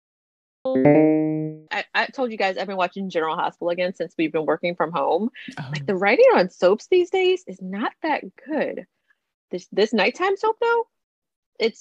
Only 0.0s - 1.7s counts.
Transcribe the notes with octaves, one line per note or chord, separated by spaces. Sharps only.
C4
C3
D3
D#3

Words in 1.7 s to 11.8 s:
I, I told you guys, I've been watching General Hospital again since we've been working from home. Oh, Like the writing on soaps these days is not that good. This this nighttime soap though, it's